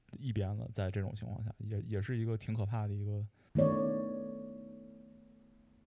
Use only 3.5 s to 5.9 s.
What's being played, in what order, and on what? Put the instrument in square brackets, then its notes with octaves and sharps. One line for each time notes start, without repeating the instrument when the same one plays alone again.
[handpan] D#3 A3 B3 C#5 D5